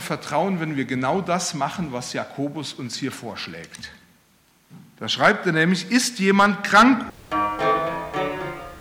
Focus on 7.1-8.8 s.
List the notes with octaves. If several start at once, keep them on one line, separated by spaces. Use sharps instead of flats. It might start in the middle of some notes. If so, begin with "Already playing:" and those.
G#2
E3 A3 C4
F2
D3 F#3
F3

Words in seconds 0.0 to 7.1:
Vertrauen, wenn wir genau das machen, was Jakobus uns hier vorschlägt. Da schreibt er nämlich, ist jemand krank